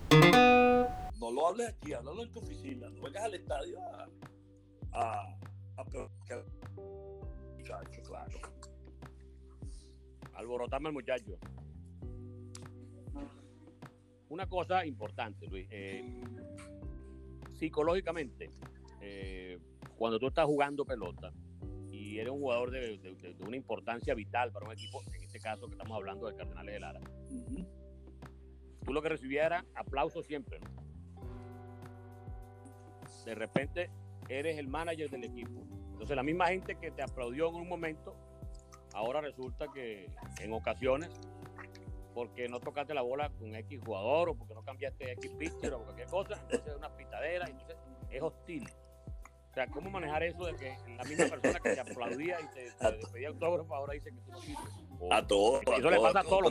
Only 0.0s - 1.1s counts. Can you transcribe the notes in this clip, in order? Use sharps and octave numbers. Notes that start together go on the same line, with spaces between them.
D#3
F3
B3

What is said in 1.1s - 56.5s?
no lo hables aquí, háblalo en tu oficina, no vengas al estadio a, a, a muchacho, claro. Alborotame al muchacho. Una cosa importante, Luis. Eh, psicológicamente, eh, cuando tú estás jugando pelota y eres un jugador de, una importancia vital para un equipo, en este caso que estamos hablando de Cardenales de Lara, tú lo que recibías era aplauso siempre. De repente eres el manager del equipo. Entonces la misma gente que te aplaudió en un momento, ahora resulta que en ocasiones porque no tocaste la bola con X jugador o porque no cambiaste X pitcher o cualquier cosa, entonces es una pitadera, entonces es hostil. O sea, ¿cómo manejar eso de que la misma persona que te aplaudía y te, te, pedía autógrafo ahora dice que tú no sirves? a todos. Eso le pasa a todos los